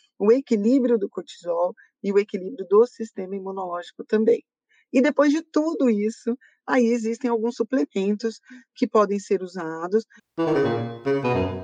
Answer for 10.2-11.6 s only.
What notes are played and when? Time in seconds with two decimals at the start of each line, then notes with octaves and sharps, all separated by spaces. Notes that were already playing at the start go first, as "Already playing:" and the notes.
10.39 E3
10.47 D#3
10.55 C#3
10.64 A#2
11.06 C#3
11.24 B2
11.34 F#2